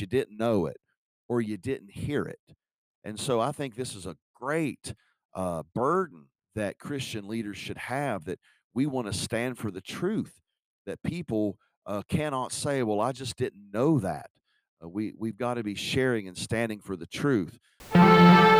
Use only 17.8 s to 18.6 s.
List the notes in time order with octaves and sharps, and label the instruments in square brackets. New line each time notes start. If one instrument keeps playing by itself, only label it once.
[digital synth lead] F3 [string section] A4
[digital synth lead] G3
F3
F3
G3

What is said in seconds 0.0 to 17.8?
you didn't know it or you didn't hear it. And so I think this is a great uh, burden that Christian leaders should have that we want to stand for the truth, that people uh, cannot say, well, I just didn't know that. Uh, we, we've got to be sharing and standing for the truth,